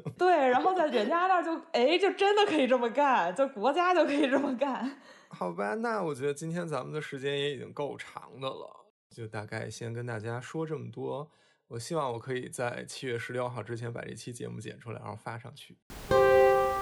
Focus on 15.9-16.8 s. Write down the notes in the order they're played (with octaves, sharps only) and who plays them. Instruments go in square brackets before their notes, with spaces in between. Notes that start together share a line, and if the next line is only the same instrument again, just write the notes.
[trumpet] G4 [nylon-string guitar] C5